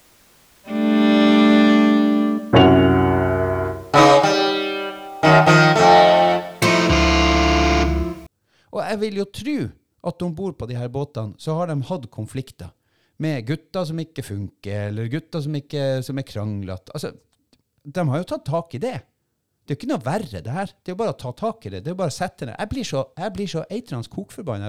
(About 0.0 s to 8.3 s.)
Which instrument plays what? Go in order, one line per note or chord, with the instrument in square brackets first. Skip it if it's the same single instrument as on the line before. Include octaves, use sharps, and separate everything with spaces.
[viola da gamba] G3 A3 D4
[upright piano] C2 F#2 C#4 F#4 F#5 F7
[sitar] C#3 B3 D#4
G3
F#2 D#3
D#3 F3
F2 A3
[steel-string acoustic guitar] F3 E4 [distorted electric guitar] A3 D#4
[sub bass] C#2 [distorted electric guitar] D3 F4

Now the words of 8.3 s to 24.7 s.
Og jeg vil jo tro at om bord på de her båtene så har de hatt konflikter med gutter som ikke funker, eller gutter som, ikke, som er kranglete. Altså, de har jo tatt tak i det. Det er jo ikke noe verre, det her. Det er jo bare å ta tak i det. Det er jo bare å sette ned. Jeg blir så, jeg blir så eitrende kokforbanna.